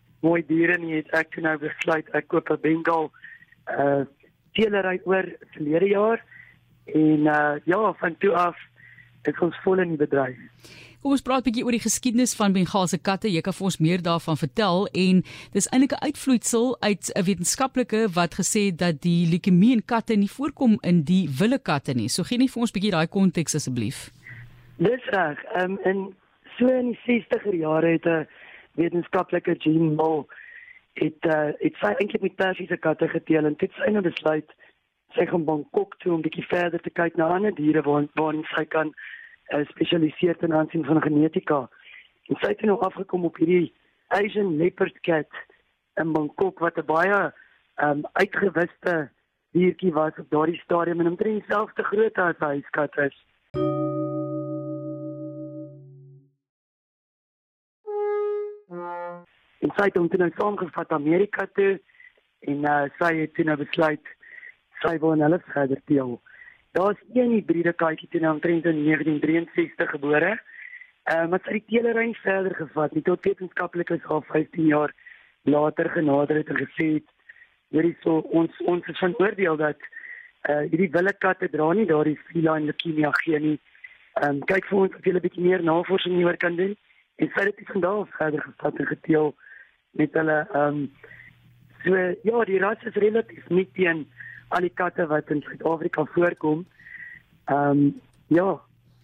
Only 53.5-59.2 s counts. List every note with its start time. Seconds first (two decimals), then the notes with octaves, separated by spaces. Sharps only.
53.54 C#3 D#4 F#4 D5
57.87 G#4
58.71 F3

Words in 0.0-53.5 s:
mooi diere nie het ek nou besluit ek koop 'n Bengal uh teelery oor verlede jaar en uh ja van toe af ek ons vol in die bedryf. Kom ons praat 'n bietjie oor die geskiedenis van Bengaalse katte. Jy kan vir ons meer daarvan vertel en dis eintlik 'n uitvloeisel uit 'n wetenskaplike wat gesê het dat die leukemie in katte nie voorkom in die wilde katte nie. So gee net vir ons 'n bietjie daai konteks asseblief. Dis reg. Ehm um, in so in die 60er jare het 'n wetenskaplike Jean Moll het uh, het sy eintlik met persiese katte geteel en dit sy nou besluit sy gaan Bangkok toe om 'n bietjie verder te kyk na ander diere waar waar sy kan uh, spesialiseer ten aansien van genetika. En sy het nou afgekom op hierdie Asian leopard cat in Bangkok wat 'n baie um, uitgewiste diertjie was op daardie stadium en omtrent dieselfde grootte as hy skat is.